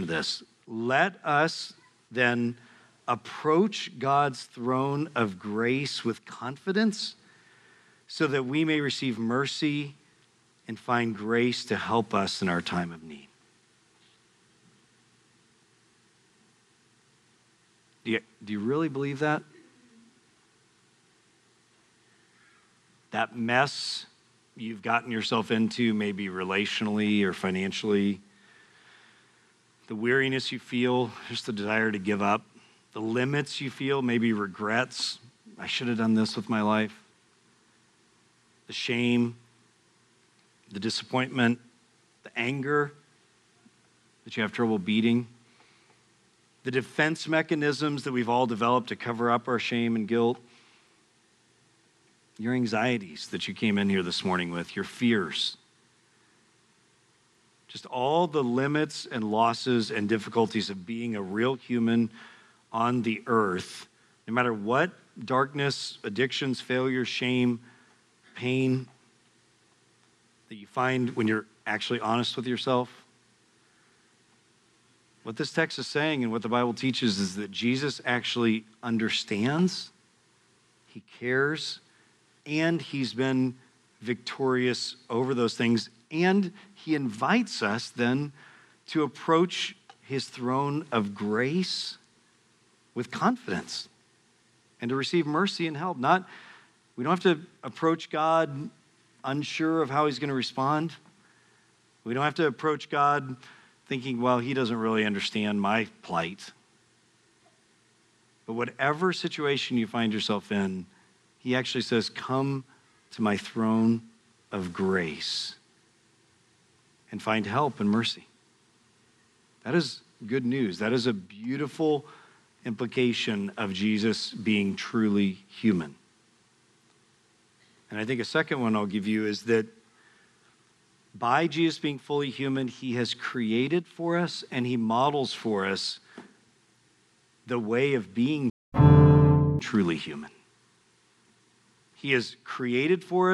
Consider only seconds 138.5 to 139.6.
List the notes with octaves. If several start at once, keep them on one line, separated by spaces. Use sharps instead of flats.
F1 D3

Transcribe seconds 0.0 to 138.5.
of this. Let us then approach God's throne of grace with confidence so that we may receive mercy and find grace to help us in our time of need. Do you, do you really believe that? That mess you've gotten yourself into, maybe relationally or financially, the weariness you feel, just the desire to give up, the limits you feel, maybe regrets. I should have done this with my life. The shame, the disappointment, the anger that you have trouble beating, the defense mechanisms that we've all developed to cover up our shame and guilt, your anxieties that you came in here this morning with, your fears. Just all the limits and losses and difficulties of being a real human on the earth, no matter what darkness, addictions, failure, shame, pain that you find when you're actually honest with yourself. What this text is saying and what the Bible teaches is that Jesus actually understands, he cares, and he's been victorious over those things. And he invites us then to approach his throne of grace with confidence and to receive mercy and help. Not, we don't have to approach God unsure of how he's going to respond. We don't have to approach God thinking, well, he doesn't really understand my plight. But whatever situation you find yourself in, he actually says, Come to my throne of grace and find help and mercy. That is good news. That is a beautiful implication of Jesus being truly human. And I think a second one I'll give you is that by Jesus being fully human, he has created for us and he models for us the way of being